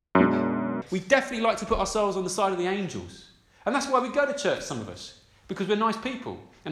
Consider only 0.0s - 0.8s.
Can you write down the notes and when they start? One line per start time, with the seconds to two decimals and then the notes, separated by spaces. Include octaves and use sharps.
0.15 F#2
0.20 B2 G#3 D4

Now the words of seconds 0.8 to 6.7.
We definitely like to put ourselves on the side of the angels. And that's why we go to church, some of us, because we're nice people, and